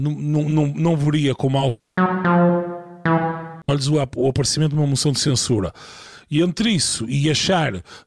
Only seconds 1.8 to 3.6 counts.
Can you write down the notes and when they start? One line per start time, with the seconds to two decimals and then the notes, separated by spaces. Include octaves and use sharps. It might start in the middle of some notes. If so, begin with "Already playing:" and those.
1.97 F#3
2.24 F3
3.05 E3